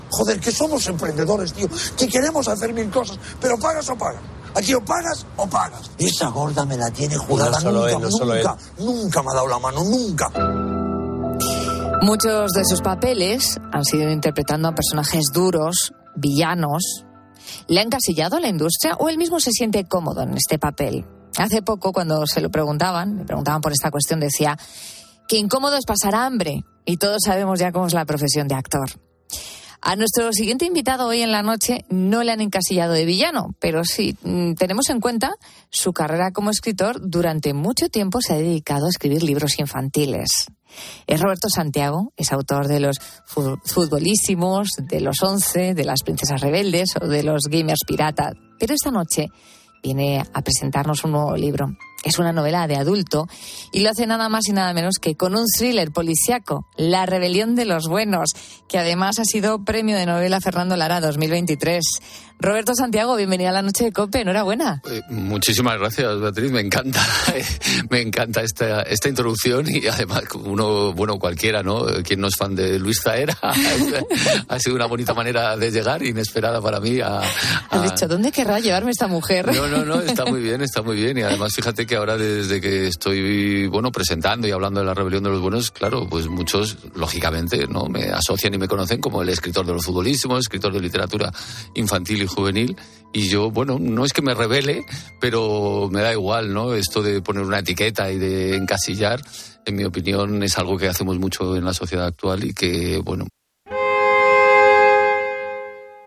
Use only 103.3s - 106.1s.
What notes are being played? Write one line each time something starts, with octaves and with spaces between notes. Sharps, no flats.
G#4 C5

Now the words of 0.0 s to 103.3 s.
Joder, que somos emprendedores, tío, que queremos hacer mil cosas, pero pagas o pagas. Aquí o pagas o pagas. Esa gorda me la tiene. No solo nunca, él, no solo nunca, nunca me ha dado la mano, nunca. Muchos de sus papeles han sido interpretando a personajes duros, villanos. ¿Le ha encasillado la industria o él mismo se siente cómodo en este papel? Hace poco, cuando se lo preguntaban, le preguntaban por esta cuestión, decía que incómodo es pasar hambre. Y todos sabemos ya cómo es la profesión de actor. A nuestro siguiente invitado hoy en la noche no le han encasillado de villano, pero sí mm, tenemos en cuenta su carrera como escritor. Durante mucho tiempo se ha dedicado a escribir libros infantiles. Es Roberto Santiago, es autor de los fu- futbolísimos, de los once, de las princesas rebeldes o de los gamers pirata. Pero esta noche viene a presentarnos un nuevo libro. Es una novela de adulto y lo hace nada más y nada menos que con un thriller policiaco, La rebelión de los buenos, que además ha sido premio de novela Fernando Lara 2023. Roberto Santiago, bienvenida a la noche de Cope, enhorabuena. Eh, Muchísimas gracias, Beatriz. Me encanta, me encanta esta, esta introducción y además uno, bueno, cualquiera, ¿no? Quien no es fan de Luis Zaera, ha sido una bonita manera de llegar, inesperada para mí. A, Has dicho, ¿dónde querrá llevarme esta mujer? No, no, no, está muy bien, está muy bien. Y además, fíjate que ahora desde que estoy, bueno, presentando y hablando de la rebelión de los buenos, claro, pues muchos, lógicamente, ¿no? Me asocian y me conocen como el escritor de los futbolísimos, escritor de literatura infantil y juvenil. Y yo, bueno, no es que me revele, pero me da igual, ¿no? Esto de poner una etiqueta y de encasillar, en mi opinión, es algo que hacemos mucho en la sociedad actual y que, bueno,